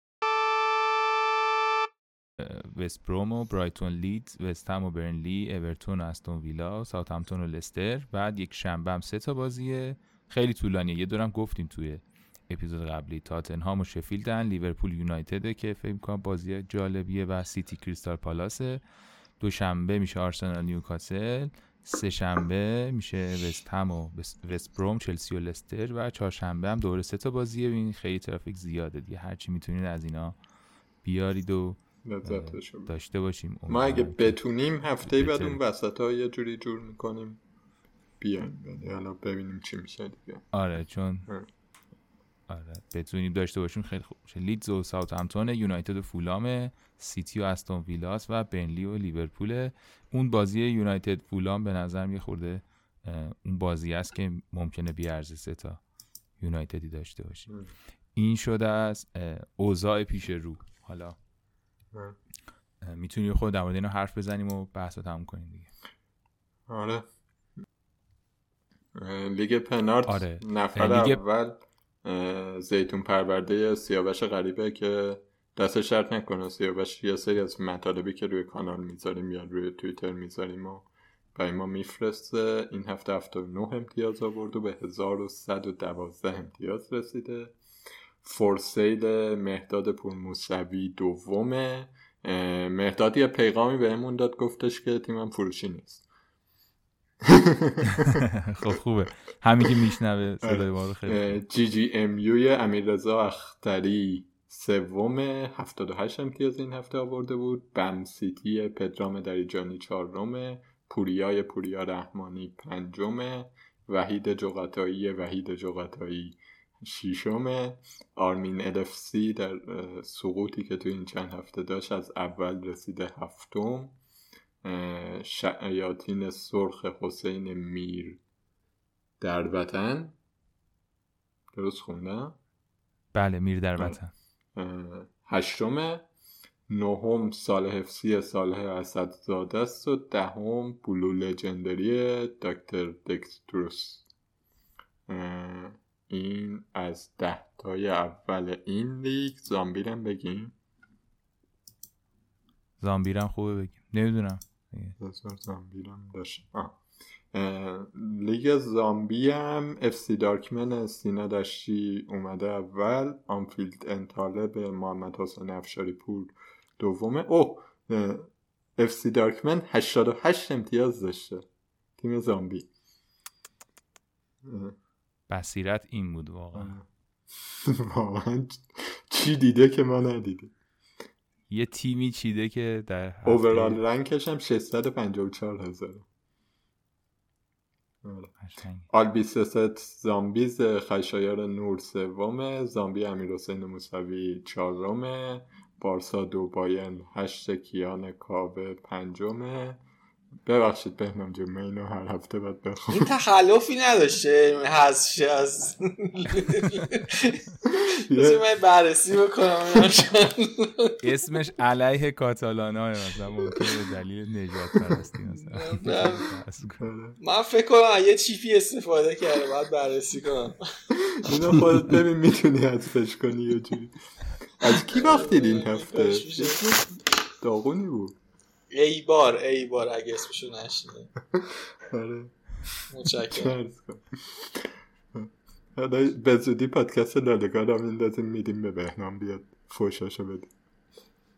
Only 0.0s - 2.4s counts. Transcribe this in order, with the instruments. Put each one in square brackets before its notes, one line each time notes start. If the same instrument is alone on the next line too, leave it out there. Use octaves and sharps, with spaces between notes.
[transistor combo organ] A4 D6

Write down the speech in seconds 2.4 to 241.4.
وست بروم و برایتون لیدز وستهم و برنلی اورتون و استون ویلا ساوثهمپتون و لستر. بعد یک شنبه هم سه تا بازیه. خیلی طولانیه. یه دورم گفتیم توی اپیزود قبلی تاتنهام و شفیلدن لیورپول یونایتد که فکر کنم بازی جالبیه و سیتی کریستال پالاسه دوشنبه میشه آرسنال نیوکاسل سه شنبه میشه وست هم و وست بروم چلسی و لستر و چهارشنبه هم دوره سه تا بازیه. ببین خیلی ترافیک زیاده دیگه. هرچی می‌تونید از اینا بیارید و داشته باشیم. ما اگه بتونیم هفته بعد اون وسط ها یه جوری جور می‌کنیم بیایم. حالا ببینیم چی میشه دیگه. آره چون آره. بتونیم داشته باشیم خیلی خوب میشه. لیدز و ساوت همتون یونایتد و فولام سیتی و استون ویلاس و بنلی و لیورپول. اون بازی یونایتد فولام به نظر می خورده اون بازی است که ممکنه بیارزه سه تا یونایتدی داشته باشیم. این شده از اوضاع پیش رو. حالا می‌تونی خود در مورد اینو حرف بزنیم و بحث رو تموم کنیم دیگه. آره. لیگ پنارت آره. نفر لیگ... اول. زیتون پرورده سیاوش غریبه که دست شرط نکنه. سیاوش یه سری از مطالبی که روی کانال می‌ذاریم یا روی توییتر می‌ذاریم و برای ما میفرسته. این هفته 79 امتیاز آورد و به 1112 امتیاز رسیده. فورسیل مهداد پور موسوی دومه مهداد یه پیغامی بهمون داد گفتش که تیمم فروشی نیست. خب خوبه. همین که میشنوه صدای ما رو خیلی. جی جی ام یوی امیررضا اختری سوم 78 امتیاز این هفته آورده بود. بم سیتی پدرام دریجانی چهارم پوریای پوریا رحمانی پنجم وحید جغتایی وحید جغتایی شیشم آرمین الفسی در سقوطی که تو این چند هفته داشت از اول رسیده هفتم. شعیاتین سرخ حسین میر در وطن. درست خوندم؟ بله میر در وطن. هشتم نهم سال حفظی صالح اسدزاده است و دهم بلو لجندری دکتر دکستروس. این از ده تای اول این لیگ. زامبیرم بگیم. زامبیرم خوبه بگیم. نمی‌دونم. زامبیرم داشت لیگ زامبی هم افسی دارکمن سینا دشتی اومده اول آنفیلد انتاله به محمد حسین افشاری پور دومه. او افسی دارکمن 88 امتیاز داشته. تیم زامبی. بصیرت این بود واقعا. واقعا چی دیده که ما ندیده یه تیمی چیده که در اوورال رنکش هم 654 هزار. آلبی ست زامبیز خشایار نور سوم زامبی امیر حسین موسوی چهارم بارسا دو باین هشت کیان کابه پنجمه ببخشید بهنام جون من اینو هر هفته باید بخون این تخلفی نداشته هست از من بررسی بکنم. اسمش علیه کاتالان های مثلا ممکنه دلیل نجات پرستی مثلا. من فکر کنم یه چیپی استفاده کرده باید بررسی کنم. اینو خودت ببین می‌تونی حذفش کنی یه جوری. از کی وقتی این هفته؟ داغونی بود. ای بار ای بار اگه اسمشو نشنه آره. متشکرم. حالا به زودی پادکست لالگار هم میندازیم میدیم به بهنام بیاد فوشاشو بده.